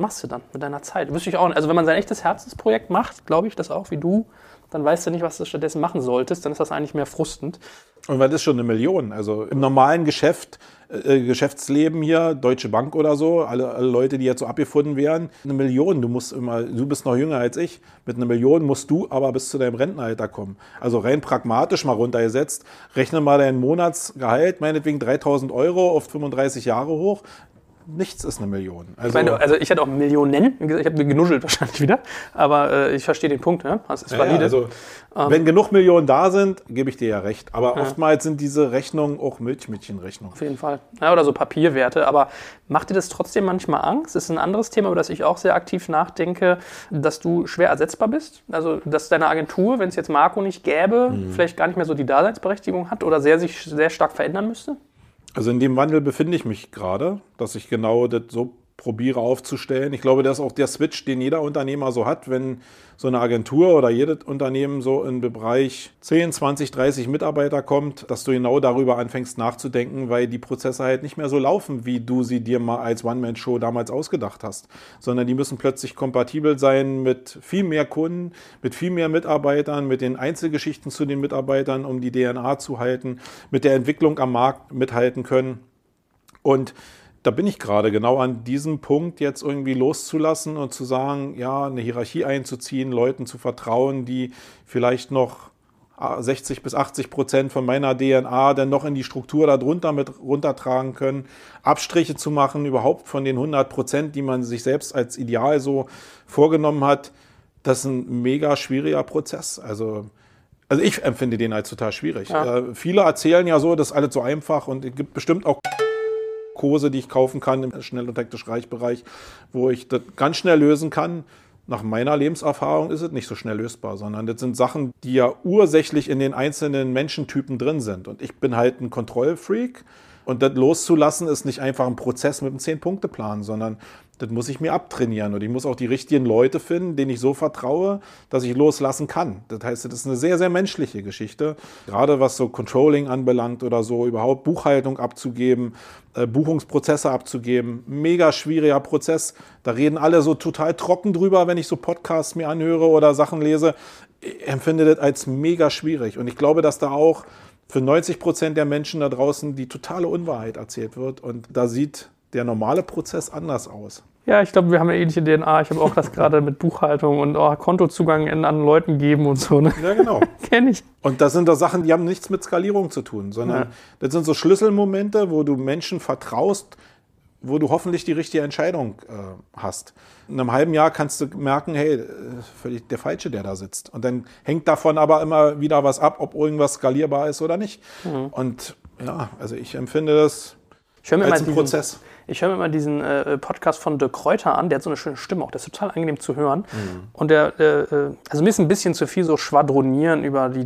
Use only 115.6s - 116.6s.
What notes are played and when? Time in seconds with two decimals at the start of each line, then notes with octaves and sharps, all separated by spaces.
115.65 F#5
115.72 G#5
115.79 A4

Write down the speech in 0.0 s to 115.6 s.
machst du dann mit deiner Zeit? Wüsste ich auch nicht. Also wenn man sein echtes Herzensprojekt macht, glaube ich, das auch wie du, dann weißt du nicht, was du stattdessen machen solltest, dann ist das eigentlich mehr frustend. Und weil das ist schon eine Million. Also im normalen Geschäft, äh, Geschäftsleben hier, Deutsche Bank oder so, alle, alle, Leute, die jetzt so abgefunden wären, eine Million. Du musst immer, du bist noch jünger als ich. Mit einer Million musst du aber bis zu deinem Rentenalter kommen. Also rein pragmatisch mal runtergesetzt. Rechne mal dein Monatsgehalt, meinetwegen 3000 Euro auf 35 Jahre hoch nichts ist eine Million. Also ich, meine, also ich hätte auch Millionen, ich habe genuschelt wahrscheinlich wieder, aber äh, ich verstehe den Punkt, ne? das ist valide. Ja, also, ähm, wenn genug Millionen da sind, gebe ich dir ja recht. Aber ja. oftmals sind diese Rechnungen auch Milchmädchenrechnungen. Auf jeden Fall. Ja, oder so Papierwerte. Aber macht dir das trotzdem manchmal Angst? Das ist ein anderes Thema, über das ich auch sehr aktiv nachdenke, dass du schwer ersetzbar bist. Also, dass deine Agentur, wenn es jetzt Marco nicht gäbe, mhm. vielleicht gar nicht mehr so die Daseinsberechtigung hat oder sehr, sich sehr stark verändern müsste? Also in dem Wandel befinde ich mich gerade, dass ich genau das so probiere aufzustellen. Ich glaube, das ist auch der Switch, den jeder Unternehmer so hat, wenn so eine Agentur oder jedes Unternehmen so in Bereich 10, 20, 30 Mitarbeiter kommt, dass du genau darüber anfängst nachzudenken, weil die Prozesse halt nicht mehr so laufen, wie du sie dir mal als One-Man-Show damals ausgedacht hast, sondern die müssen plötzlich kompatibel sein mit viel mehr Kunden, mit viel mehr Mitarbeitern, mit den Einzelgeschichten zu den Mitarbeitern, um die DNA zu halten, mit der Entwicklung am Markt mithalten können. Und da bin ich gerade genau an diesem Punkt jetzt irgendwie loszulassen und zu sagen, ja, eine Hierarchie einzuziehen, Leuten zu vertrauen, die vielleicht noch 60 bis 80 Prozent von meiner DNA dann noch in die Struktur darunter mit runtertragen können, Abstriche zu machen, überhaupt von den 100 Prozent, die man sich selbst als Ideal so vorgenommen hat. Das ist ein mega schwieriger Prozess. Also also ich empfinde den als total schwierig. Ja. Äh, viele erzählen ja so, das ist alles so einfach und es gibt bestimmt auch